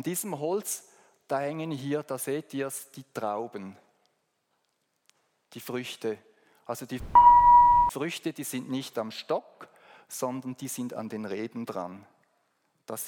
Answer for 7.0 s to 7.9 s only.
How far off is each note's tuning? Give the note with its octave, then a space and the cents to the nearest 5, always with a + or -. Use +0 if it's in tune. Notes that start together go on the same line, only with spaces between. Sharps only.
B5 -40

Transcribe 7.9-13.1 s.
Früchte, die sind nicht am Stock, sondern die sind an den Reben dran. Das